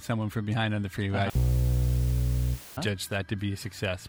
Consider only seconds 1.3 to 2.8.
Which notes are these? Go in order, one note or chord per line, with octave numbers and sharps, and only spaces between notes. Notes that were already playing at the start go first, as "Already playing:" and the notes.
B1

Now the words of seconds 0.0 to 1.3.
someone from behind on the freeway, Uh-huh.